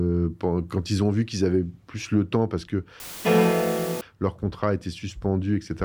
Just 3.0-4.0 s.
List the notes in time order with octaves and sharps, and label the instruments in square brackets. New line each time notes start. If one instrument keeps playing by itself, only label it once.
[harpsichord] B2 E3 F3 A3 B3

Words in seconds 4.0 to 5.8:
leur contrat était suspendu, etc.